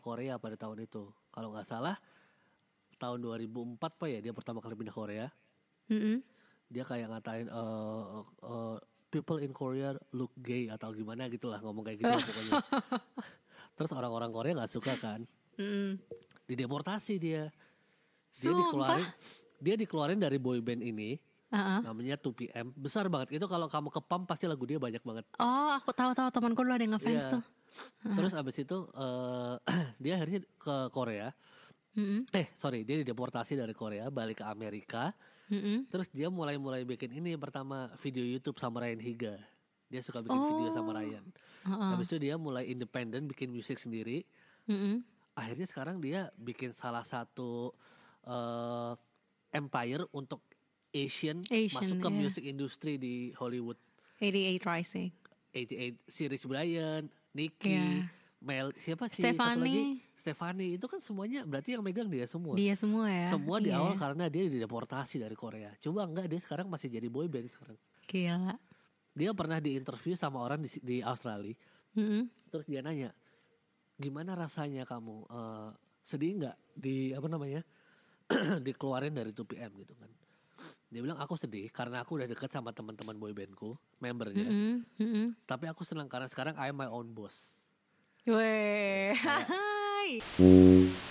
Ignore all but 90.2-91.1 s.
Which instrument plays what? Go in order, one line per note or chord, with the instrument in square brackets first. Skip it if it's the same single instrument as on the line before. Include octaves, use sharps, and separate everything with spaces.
[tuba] F#2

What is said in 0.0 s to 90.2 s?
Korea pada tahun itu. Kalau nggak salah tahun 2004 pak ya dia pertama kali pindah Korea. Mm-mm. Dia kayak ngatain eh, eh, people in Korea look gay atau gimana gitulah ngomong kayak gitu pokoknya. Terus orang-orang Korea nggak suka kan? Mm-mm. Dideportasi dia. Dia Sumpah? dikeluarin dia dikeluarin dari boy band ini Uh-uh. namanya 2PM besar banget itu kalau kamu ke pump pasti lagu dia banyak banget Oh aku tahu-tahu temanku dulu ada yang ngefans Iya. tuh terus abis itu eh, dia akhirnya ke Korea Mm-mm. eh sorry dia dideportasi dari Korea balik ke Amerika Mm-mm. terus dia mulai mulai bikin ini pertama video YouTube sama Ryan Higa dia suka bikin video sama Ryan habis itu dia mulai independen bikin musik sendiri Mm-mm. akhirnya sekarang dia bikin salah satu eh, empire untuk Asian, Asian, masuk ke iya. music industry di Hollywood 88 Rising 88 series Brian, Nicky, Iya. Mel, siapa sih? Lagi, Stephanie. Itu kan semuanya berarti yang megang dia semua. Dia semua ya Semua di Iya. awal karena dia dideportasi dari Korea. Coba enggak dia sekarang masih jadi boy band sekarang. Gila Dia pernah diinterview sama orang di, di Australia. Mm-mm. Terus dia nanya, gimana rasanya kamu eh, sedih nggak di apa namanya dikeluarin dari 2PM gitu kan? Dia bilang aku sedih karena aku udah deket sama teman-teman boy bandku, membernya. Mm-mm. Mm-mm. Tapi aku senang karena sekarang I am my own boss. Weh Hai.